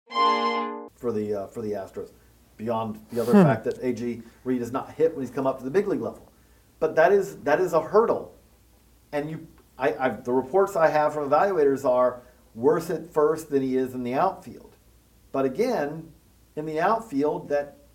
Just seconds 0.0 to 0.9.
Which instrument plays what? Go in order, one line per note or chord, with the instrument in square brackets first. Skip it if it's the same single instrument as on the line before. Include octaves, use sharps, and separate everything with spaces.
[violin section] A#3 D4 G#4 C6